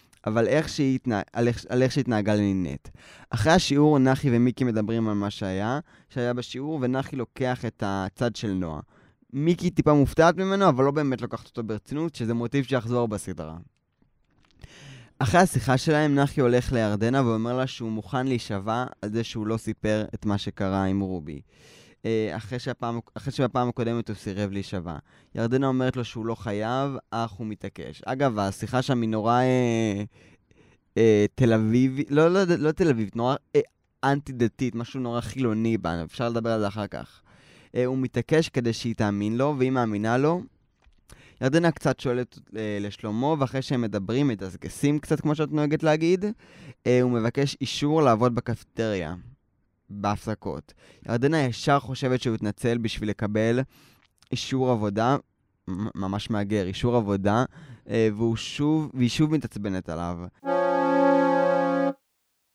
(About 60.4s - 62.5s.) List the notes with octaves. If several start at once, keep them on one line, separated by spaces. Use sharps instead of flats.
F3 C#4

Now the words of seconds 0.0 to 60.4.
אבל איך שהיא התנה... על, איך... על איך שהתנהגה לנינט. אחרי השיעור, נחי ומיקי מדברים על מה שהיה, שהיה בשיעור, ונחי לוקח את הצד של נועה. מיקי טיפה מופתעת ממנו, אבל לא באמת לוקחת אותו ברצינות, שזה מוטיב שיחזור בסדרה. אחרי השיחה שלהם, נחי הולך לירדנה ואומר לה שהוא מוכן להישבע על זה שהוא לא סיפר את מה שקרה עם רובי. אה, אחרי, שבפעם הקודמת הוא סירב להישבע. ירדנה אומרת לו שהוא לא חייב, אך הוא מתעקש. אגב, השיחה שם היא נורא אה, אה, תל אביבית, לא, לא, לא תל אביבית, נורא אה, אנטי-דתית, משהו נורא חילוני בה, אפשר לדבר על זה אחר כך. אה, הוא מתעקש כדי שהיא תאמין לו, והיא מאמינה לו. ירדנה קצת שואלת אה, לשלומו, ואחרי שהם מדברים, מדסגסים קצת, כמו שאת נוהגת להגיד, אה, הוא מבקש אישור לעבוד בקפטריה, בהפסקות. ירדנה ישר חושבת שהוא התנצל בשביל לקבל אישור עבודה, ממש מהגר, אישור עבודה, אה, והוא שוב, והיא שוב מתעצבנת עליו.